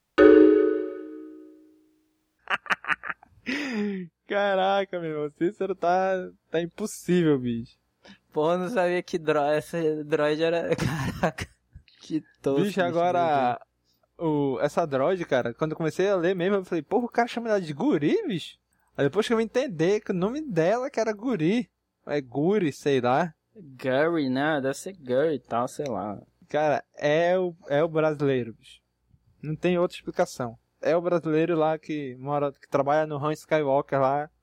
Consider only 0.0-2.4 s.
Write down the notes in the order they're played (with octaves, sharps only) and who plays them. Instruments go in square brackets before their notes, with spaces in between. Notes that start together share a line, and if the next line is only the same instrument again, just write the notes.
[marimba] D#4 F#4 G#4 A4 C#5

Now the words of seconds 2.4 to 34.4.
Caraca, meu irmão, o Cícero tá, tá impossível, bicho. Pô, eu não sabia que dro essa droid era. Caraca. Que tosco. bicho, agora, o, essa droid, cara, quando eu comecei a ler mesmo, eu falei, porra, o cara chama ela de guri, bicho? Aí depois que eu entender que o nome dela que era guri. É guri, sei lá. Gary, né? Deve ser Gary e tal, sei lá. Cara, é o, é o brasileiro, bicho. Não tem outra explicação. É o brasileiro lá que mora, que trabalha no Han Skywalker lá.